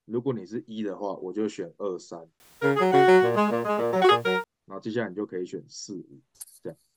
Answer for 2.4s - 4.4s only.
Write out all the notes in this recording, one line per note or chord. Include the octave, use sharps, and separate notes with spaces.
C#3 A#4
F#3 G#4
C#3 F#4
F#3
A#2
G#3
A#2
G#3
A#2
F#3
F#4
A#2 G#4
F#3 A#4